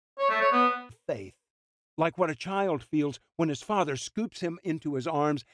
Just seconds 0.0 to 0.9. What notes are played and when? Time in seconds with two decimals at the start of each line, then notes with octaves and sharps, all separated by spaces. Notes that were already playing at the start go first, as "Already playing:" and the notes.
0.19 C#5
0.30 A3
0.41 C#5
0.52 B3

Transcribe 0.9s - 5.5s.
faith like what a child feels when his father scoops him into his arms